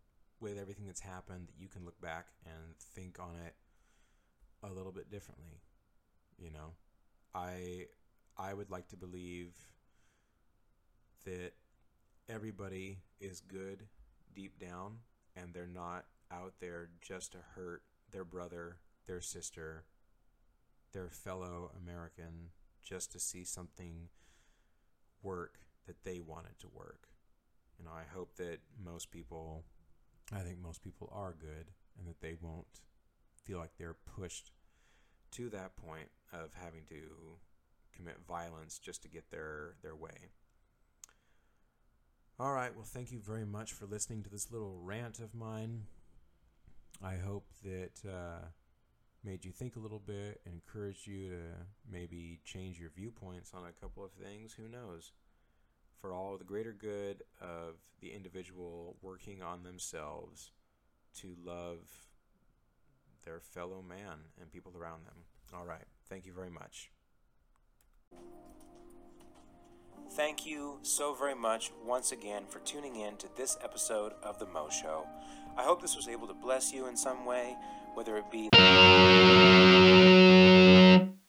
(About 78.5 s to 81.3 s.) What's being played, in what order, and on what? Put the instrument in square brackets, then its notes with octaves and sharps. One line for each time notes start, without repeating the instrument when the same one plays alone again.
[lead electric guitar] F#3 A#4